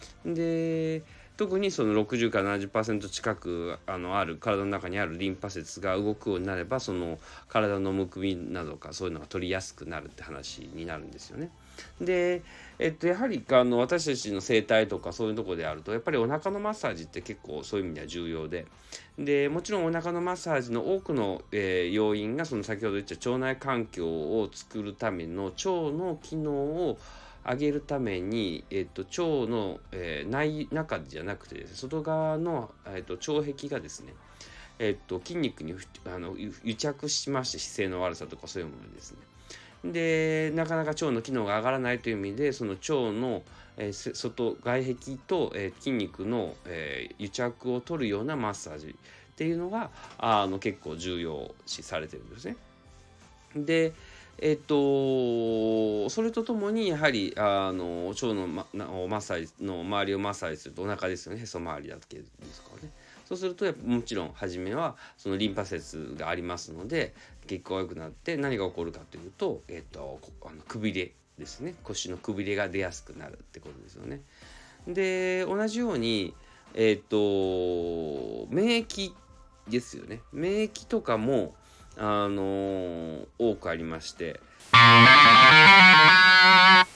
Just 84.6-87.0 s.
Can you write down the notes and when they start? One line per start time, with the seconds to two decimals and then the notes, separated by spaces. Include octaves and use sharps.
84.74 A#2
85.05 C3
85.15 D3
85.25 A#2
85.35 C3
85.51 D#3
85.66 G3
85.80 F#3
85.93 D#3
86.08 F#3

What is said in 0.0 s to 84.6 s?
で 特にその60から70%近くあのある体の中にあるリンパ節が動くようになればその 体のむくみなどかそういうのが取りやすくなるって話になるんですよね。で、えっと、やはりあの私たちの生態とかそういうとこであるとやっぱりお腹のマッサージって結構そういう意味では重要ででもちろんお腹のマッサージの多くの、えー、要因がその先ほど言った腸内環境を作るための腸の機能を上げるために、えっと、腸の、えー、内中じゃなくてね外側の、えっと、腸壁がですね、えっと、筋肉にあの癒着しまして姿勢の悪さとかそういうものですね。でなかなか腸の機能が上がらないという意味でその腸の、えー、外外壁と、えー、筋肉の、えー、癒着を取るようなマッサージっていうのがあの結構重要視されてるんですね。でえっと、それとともにやはりあの腸の、ま、マッサージの周りをマッサージするとお腹ですよねへそ周りだけですからね。そうするともちろん初めはそのリンパ節がありますので血行が良くなって何が起こるかというと、えっと、あのくびれですね。腰のくびれが出やすくなるってことですよね。で同じようにえっと免疫ですよね。免疫とかもあのー、多くありまして